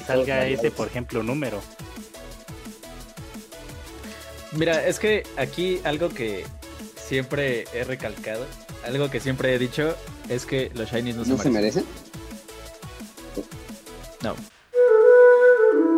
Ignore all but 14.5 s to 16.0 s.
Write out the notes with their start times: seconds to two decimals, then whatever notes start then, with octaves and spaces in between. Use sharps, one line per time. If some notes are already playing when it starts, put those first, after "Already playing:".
14.74 B4
14.88 A4
15.01 B4
15.57 A4
15.72 D4
15.77 E4